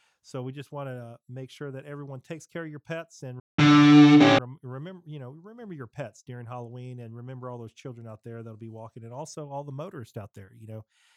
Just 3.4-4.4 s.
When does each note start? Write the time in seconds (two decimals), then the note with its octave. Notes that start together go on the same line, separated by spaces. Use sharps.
3.59 D3
4.21 C#4 G4